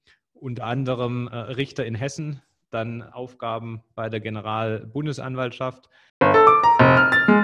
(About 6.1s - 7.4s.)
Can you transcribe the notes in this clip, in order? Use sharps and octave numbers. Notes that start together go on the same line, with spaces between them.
G1
A4
D6
A#5
F1
F6
A6
G#3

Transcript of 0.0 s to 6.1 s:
unter anderem äh, Richter in Hessen, dann Aufgaben bei der Generalbundesanwaltschaft,